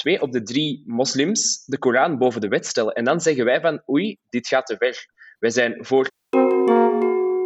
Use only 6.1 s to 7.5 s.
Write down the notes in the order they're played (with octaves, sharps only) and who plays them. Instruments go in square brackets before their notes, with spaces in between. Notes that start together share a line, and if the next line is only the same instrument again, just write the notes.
[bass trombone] C4 [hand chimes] F#4 A#4
[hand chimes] F#4
[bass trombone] A#3 [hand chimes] G#4
[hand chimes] F#4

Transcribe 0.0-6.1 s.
twee op de drie moslims de Koran boven de wet stellen. En dan zeggen wij van, oei, dit gaat te ver. Wij zijn voor